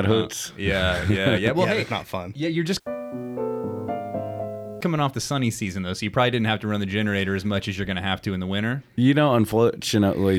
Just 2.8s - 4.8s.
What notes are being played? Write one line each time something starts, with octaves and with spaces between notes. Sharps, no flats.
B3 B4 D5
B2
B3 A4 C5
G#2
G#2 D5 F5
G#2 C5 E5
G#3 C5 E5
G#3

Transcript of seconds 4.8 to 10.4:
coming off the sunny season though, so you probably didn't have to run the generator as much as you're going to have to in the winter. You know, unfortunately,